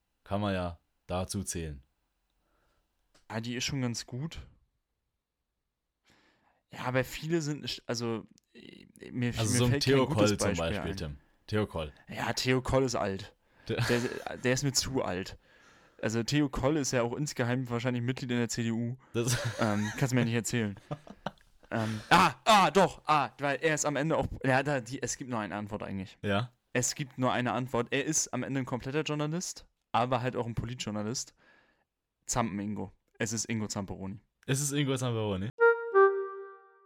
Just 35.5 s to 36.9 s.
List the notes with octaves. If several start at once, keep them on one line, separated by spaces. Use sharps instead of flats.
A#4
G4